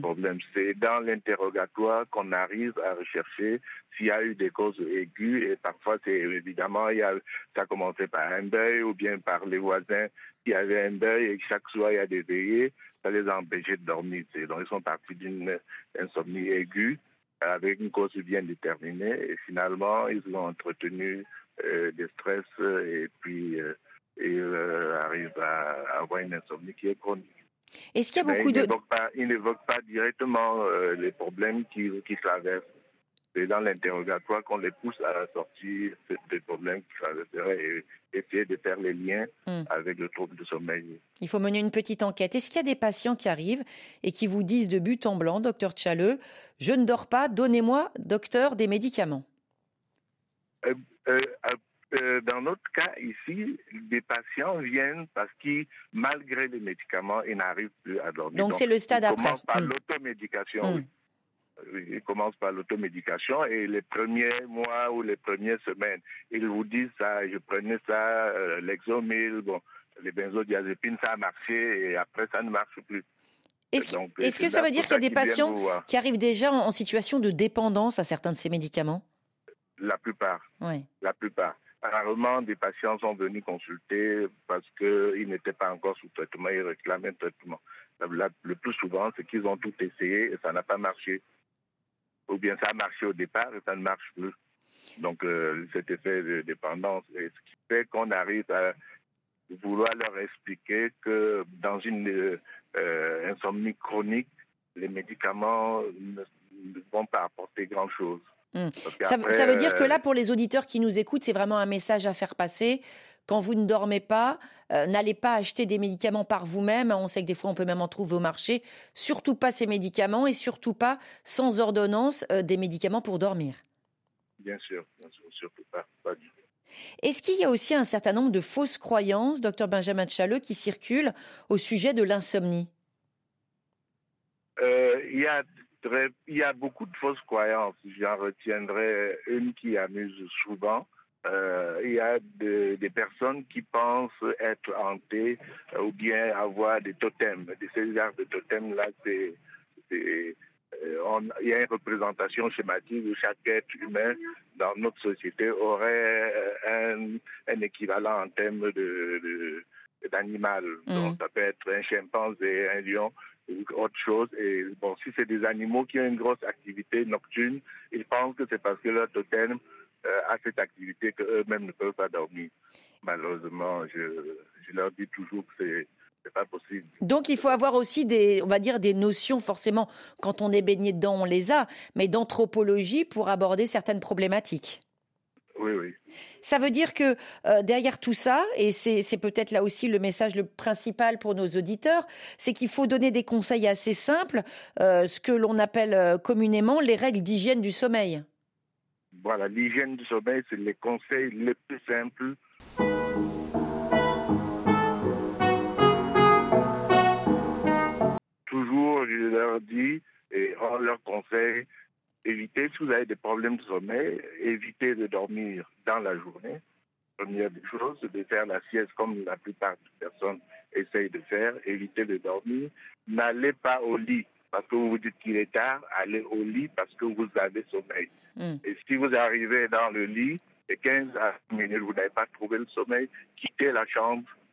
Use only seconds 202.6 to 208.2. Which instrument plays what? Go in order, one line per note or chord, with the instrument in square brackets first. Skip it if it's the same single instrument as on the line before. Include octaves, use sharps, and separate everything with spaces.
[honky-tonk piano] D#2 D#3 G#3 D#4 [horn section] B4
[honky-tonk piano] D#2 D#3 G#3 D#4
D#2 D#3 A3 E4
[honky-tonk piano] D#2 D#3 A3 E4 [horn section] B4
[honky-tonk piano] G#2 D#3 G#3 D#4
[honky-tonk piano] G#2 D#3 G#3 D#4 [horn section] A4
[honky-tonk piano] G#2 F#3 B3
[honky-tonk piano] G#2 F#3 B3 [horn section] F#4
[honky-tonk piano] D#2 C#3 F#3 [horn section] G#4
[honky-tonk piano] D#2 C#3 F#3 [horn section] G#4
[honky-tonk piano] B2 F#3 A3
[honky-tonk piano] B2 F#3 A3 [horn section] F#4
[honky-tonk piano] D#2 D#3 G#3 B3
[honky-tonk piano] D#2 D#3 G#3 B3 [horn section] D#4
[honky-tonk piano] C#3 F#3 A3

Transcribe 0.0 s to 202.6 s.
problème. C'est dans l'interrogatoire qu'on arrive à rechercher s'il y a eu des causes aiguës et parfois c'est évidemment il y a, ça a commencé par un deuil ou bien par les voisins qui avaient un deuil et chaque soir il y a des veillées, ça les a empêchés de dormir. Donc ils sont partis d'une insomnie aiguë avec une cause bien déterminée et finalement ils ont entretenu euh, des stress et puis euh, et euh, arrive à avoir une insomnie qui est chronique. Est-ce qu'il y a beaucoup de... il n'évoque pas directement euh, les problèmes qui, qui traversent. C'est dans l'interrogatoire qu'on les pousse à sortir des problèmes qui traverseraient et essayer de faire les liens hmm. avec le trouble de sommeil. Il faut mener une petite enquête. Est-ce qu'il y a des patients qui arrivent et qui vous disent de but en blanc, docteur Tchaleux, je ne dors pas, donnez-moi, docteur, des médicaments euh, euh, euh, dans notre cas ici, des patients viennent parce qu'ils, malgré les médicaments, ils n'arrivent plus à dormir. Donc c'est le stade ils après. Commencent par hmm. l'automédication, oui. ils commencent par l'automédication et les premiers mois ou les premières semaines, ils vous disent ça, je prenais ça, euh, l'exomil, bon, les benzodiazépines, ça a marché et après ça ne marche plus. Est-ce que ça veut dire qu'il y a des patients qui arrivent déjà en, situation de dépendance à certains de ces médicaments? La plupart. Oui. La plupart. Rarement, des patients sont venus consulter parce qu'ils n'étaient pas encore sous traitement, ils réclamaient un traitement. le plus souvent, c'est qu'ils ont tout essayé et ça n'a pas marché. Ou bien ça a marché au départ et ça ne marche plus. Donc, euh, cet effet de dépendance. Et ce qui fait qu'on arrive à vouloir leur expliquer que dans une euh, insomnie chronique, les médicaments ne, vont pas apporter grand-chose. Hmm. Ça, veut dire que là, pour les auditeurs qui nous écoutent, c'est vraiment un message à faire passer. Quand vous ne dormez pas, euh, n'allez pas acheter des médicaments par vous-même. On sait que des fois, on peut même en trouver au marché. Surtout pas ces médicaments et surtout pas, sans ordonnance, euh, des médicaments pour dormir. Bien sûr, bien sûr surtout pas, pas du tout. Est-ce qu'il y a aussi un certain nombre de fausses croyances, docteur Benjamin Chaleux, qui circulent au sujet de l'insomnie? Euh, il, y a il y a beaucoup de fausses croyances. J'en retiendrai une qui amuse souvent. Euh, il y a des personnes qui pensent être hantées euh, ou bien avoir des totems. Ces genres de totems-là, c'est euh, il y a une représentation schématique où chaque être humain dans notre société aurait un, un équivalent en termes de, d'animal. Mm. Donc, ça peut être un chimpanzé, un lion, autre chose. Et bon, si c'est des animaux qui ont une grosse activité nocturne, ils pensent que c'est parce que leur totem euh, a cette activité qu'eux-mêmes ne peuvent pas dormir. Malheureusement, je, je leur dis toujours que c'est c'est pas possible. Donc il faut avoir aussi des, on va dire des notions forcément quand on est baigné dedans, on les a, mais d'anthropologie pour aborder certaines problématiques. Oui, oui. Ça veut dire que euh, derrière tout ça, et c'est peut-être là aussi le message le principal pour nos auditeurs, c'est qu'il faut donner des conseils assez simples, euh, ce que l'on appelle euh, communément les règles d'hygiène du sommeil. Voilà, l'hygiène du sommeil, c'est les conseils les plus simples.